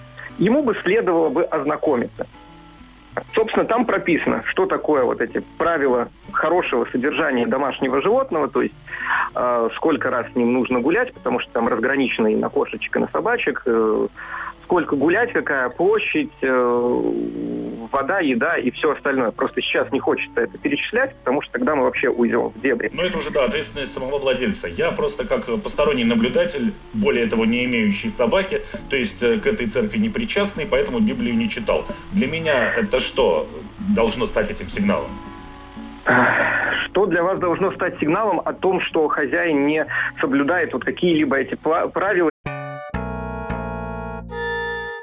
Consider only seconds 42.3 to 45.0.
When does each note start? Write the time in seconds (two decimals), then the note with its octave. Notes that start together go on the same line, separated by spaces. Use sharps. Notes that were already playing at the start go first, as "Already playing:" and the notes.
42.46 C#3 D5 F#5
42.94 B1 A3 A#4 G#5
43.50 A#1
44.31 G#4 A#4 A6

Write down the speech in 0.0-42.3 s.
ему бы следовало бы ознакомиться. Собственно, там прописано, что такое вот эти правила хорошего содержания домашнего животного, то есть э, сколько раз с ним нужно гулять, потому что там разграничено и на кошечек, и на собачек, э, сколько гулять, какая площадь, э, вода, еда и все остальное. Просто сейчас не хочется это перечислять, потому что тогда мы вообще уйдем в дебри. Ну, это уже, да, ответственность самого владельца. Я просто как посторонний наблюдатель, более того, не имеющий собаки, то есть э, к этой церкви не причастный, поэтому Библию не читал. Для меня это что должно стать этим сигналом? Что для вас должно стать сигналом о том, что хозяин не соблюдает вот какие-либо эти правила,